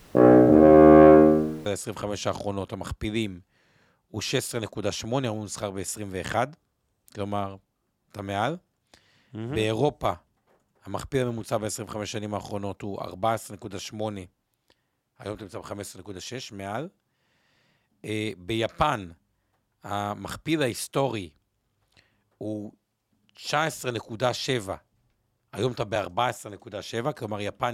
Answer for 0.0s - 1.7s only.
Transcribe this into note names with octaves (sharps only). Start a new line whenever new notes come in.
B1
D#2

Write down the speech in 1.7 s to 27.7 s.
ה-25 האחרונות, המכפילים, הוא 16.8, הוא נסחר ב-21, כלומר, אתה מעל. באירופה, המכפיל הממוצע ב-25 שנים האחרונות הוא 14.8, היום אתה נמצא ב-15.6, מעל. Uh, ביפן, המכפיל ההיסטורי הוא 19.7, היום אתה ב-14.7, כלומר יפן